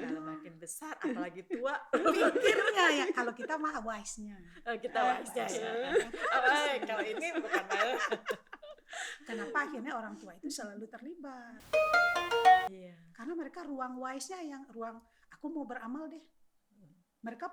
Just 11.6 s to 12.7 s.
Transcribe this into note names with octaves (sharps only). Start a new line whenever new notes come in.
D#5
F5
F4
A#4
F#4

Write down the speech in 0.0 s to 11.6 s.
kalau makin besar, apalagi tua, pikirnya ya kalau kita mah wise-nya. Oh, kita wise ya. Oh, kalau ini bukan kenapa akhirnya orang tua itu selalu terlibat